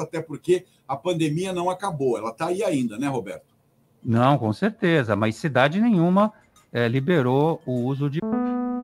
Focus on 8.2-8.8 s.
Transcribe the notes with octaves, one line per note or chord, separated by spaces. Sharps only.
A3
B3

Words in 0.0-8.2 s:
até porque a pandemia não acabou. Ela está aí ainda, né, Roberto? Não, com certeza, mas cidade nenhuma é, liberou o uso de